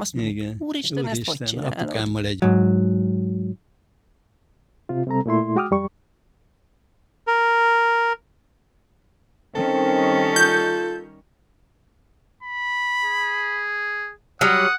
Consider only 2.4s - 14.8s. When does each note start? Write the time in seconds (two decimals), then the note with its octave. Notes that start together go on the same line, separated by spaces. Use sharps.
2.42 G#2 F#3
4.89 C3 F4
5.07 C3 G3 C4 A4 A#5
5.26 A#2 A3 E4 C6
5.56 G#3 F#4 G5 D6 D#6 F6
5.71 F2 G3 C#6
7.27 A#4
9.55 D#3 G3 C4 C#4 A4
10.36 F4 G6
12.43 B5
13.03 G#4
14.41 F#3 G3 F#5 D#6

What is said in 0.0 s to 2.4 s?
azt mondom, igen. úristen, úristen, ezt hogy csinálod? Apukámmal egy